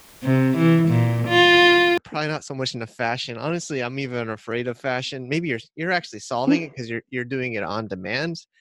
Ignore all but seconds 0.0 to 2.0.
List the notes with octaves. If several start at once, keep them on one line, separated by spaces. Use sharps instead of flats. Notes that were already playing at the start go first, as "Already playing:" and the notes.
C3
E3
A#2
F4